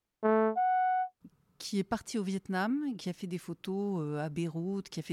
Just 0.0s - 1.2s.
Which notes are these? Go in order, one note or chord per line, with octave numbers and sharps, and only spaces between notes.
A3
F#5